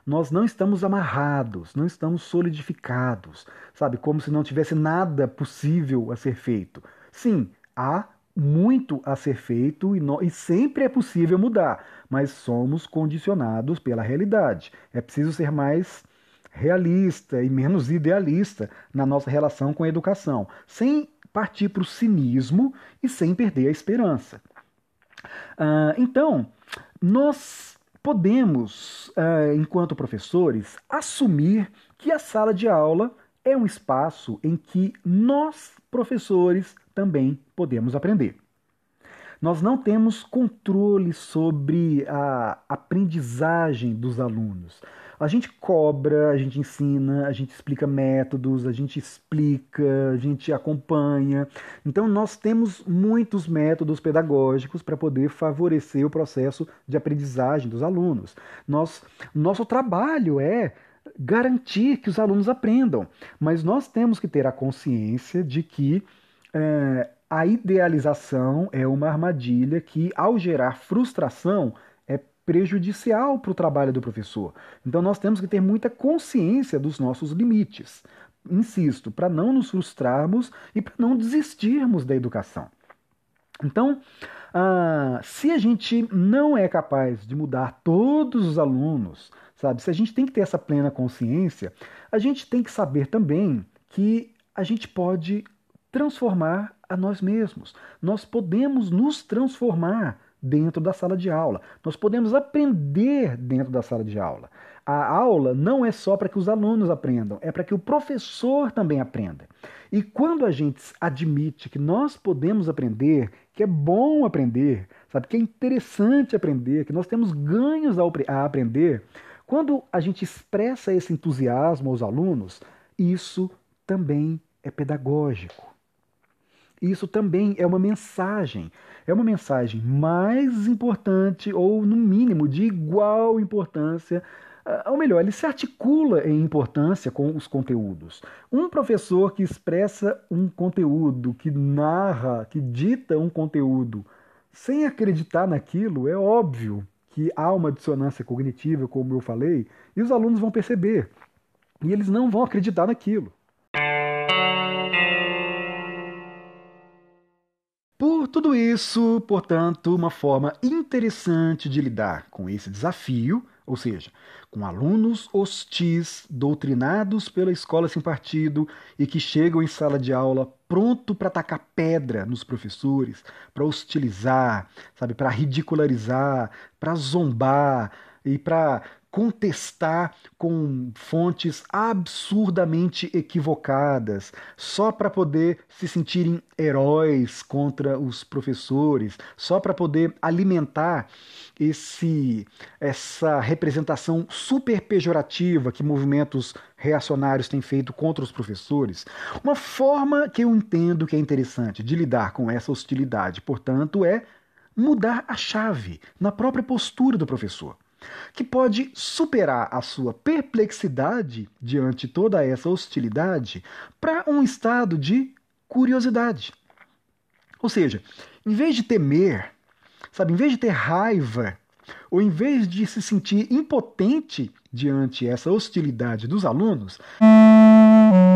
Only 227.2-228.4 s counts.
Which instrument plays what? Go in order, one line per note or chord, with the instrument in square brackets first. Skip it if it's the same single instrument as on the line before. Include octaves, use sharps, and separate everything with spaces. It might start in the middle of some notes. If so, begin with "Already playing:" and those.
Already playing: [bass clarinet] A3
F#3